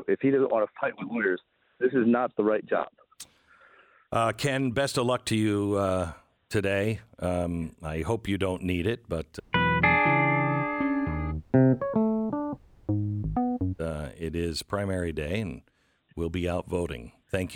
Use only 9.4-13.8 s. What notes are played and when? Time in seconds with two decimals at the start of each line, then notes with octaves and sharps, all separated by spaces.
9.54 E2 B2 F#3 B4
9.83 D4 G#4
10.05 C#3 E3
10.80 C#4
11.07 D#2
11.54 C3
11.81 C#5
11.96 A3
12.33 D4
12.89 G#2
13.24 G#1
13.36 B3
13.61 F#2